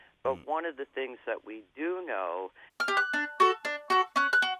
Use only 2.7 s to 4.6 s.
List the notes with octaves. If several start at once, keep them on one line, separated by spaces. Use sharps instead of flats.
F6
G4
F#6
D4
F#4 A4
D4
F#4 A4
C#4 F#6
F#6
F#4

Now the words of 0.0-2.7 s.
But Hmm. one of the things that we do know